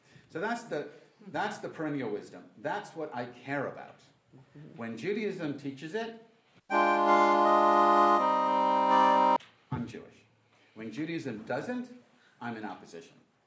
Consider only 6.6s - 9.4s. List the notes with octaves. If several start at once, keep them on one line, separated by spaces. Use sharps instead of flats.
G#3 D4 F4 G5
F5
D#5
G3 C4 D#4
D5